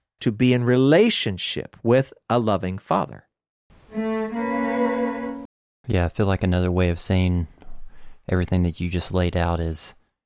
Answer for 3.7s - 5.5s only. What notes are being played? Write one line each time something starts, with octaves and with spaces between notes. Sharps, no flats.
A3
A#3 C#4 B4